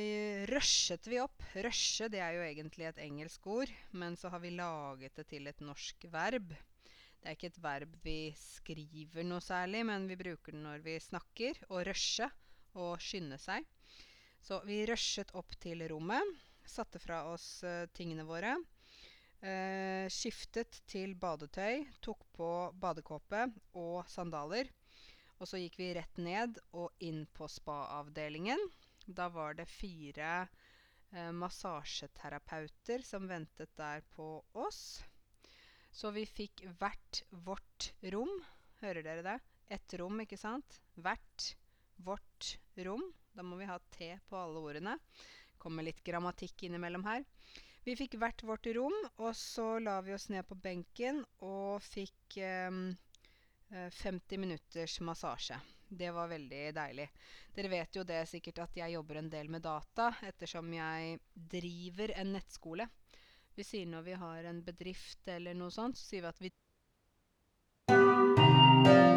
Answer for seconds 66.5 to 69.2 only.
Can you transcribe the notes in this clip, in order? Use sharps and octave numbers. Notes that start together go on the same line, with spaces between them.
B3 G4
C3 D#3 A#5
F3 D5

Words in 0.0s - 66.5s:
rushet vi opp. Rushe, det er jo egentlig et engelsk ord, men så har vi laget det til et norsk verb. Det er ikke et verb vi skriver noe særlig, men vi bruker det når vi snakker. Å rushe, å skynde seg. Så vi rushet opp til rommet, satte fra oss tingene våre. Skiftet til badetøy, tok på badekåpe og sandaler. Og så gikk vi rett ned og inn på spaavdelingen. Da var det fire massasjeterapeuter som ventet der på oss. Så vi fikk hvert vårt rom. Hører dere det? Ett rom, ikke sant? Hvert vårt rom. Da må vi ha T på alle ordene. Kommer litt grammatikk innimellom her. Vi fikk hvert vårt rom, og så la vi oss ned på benken og fikk 50 minutters massasje. Det var veldig deilig. Dere vet jo det sikkert at jeg jobber en del med data, ettersom jeg driver en nettskole Vi sier når vi har en bedrift eller noe sånt, så sier vi at vi